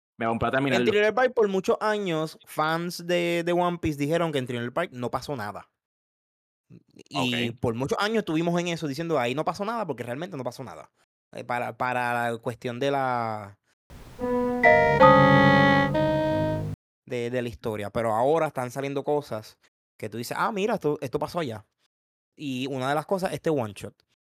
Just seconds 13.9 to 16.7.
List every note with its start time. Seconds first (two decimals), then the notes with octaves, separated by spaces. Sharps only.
14.21 B3
14.63 C#2 G2 D3 A#4 D#5 F5 B6
15.00 C#4 C5 A5 D#6
15.94 D#4
16.29 G#1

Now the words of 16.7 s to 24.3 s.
de, de la historia. Pero ahora están saliendo cosas que tú dices, ah, mira, esto, esto pasó allá. Y una de las cosas, este one shot.